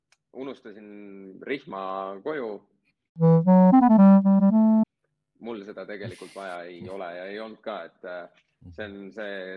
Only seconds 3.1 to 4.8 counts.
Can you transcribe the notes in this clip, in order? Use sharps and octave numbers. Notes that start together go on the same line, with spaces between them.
E3
F#3
C4
B3
A3
G3
G3
G3
A3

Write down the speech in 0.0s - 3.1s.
unustasin rihma koju.